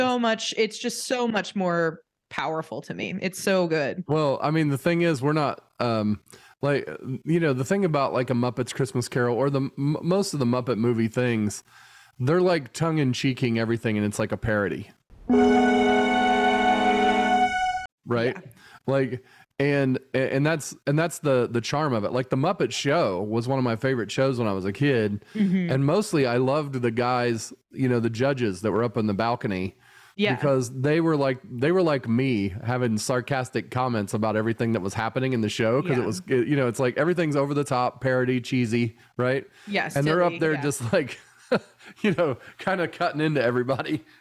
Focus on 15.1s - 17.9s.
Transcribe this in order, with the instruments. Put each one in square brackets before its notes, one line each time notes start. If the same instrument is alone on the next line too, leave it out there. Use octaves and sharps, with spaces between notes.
[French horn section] G#2 G#3 A3 [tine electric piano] B3 G#4 [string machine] F#5